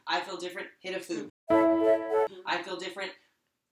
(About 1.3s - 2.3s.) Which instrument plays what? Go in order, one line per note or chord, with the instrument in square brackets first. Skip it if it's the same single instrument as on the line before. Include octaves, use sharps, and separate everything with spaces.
[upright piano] E4 [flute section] A4 C#5 E5
[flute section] A4 C#5 E5
A4 C#5 F#5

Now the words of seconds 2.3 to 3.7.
Mhm. I feel different.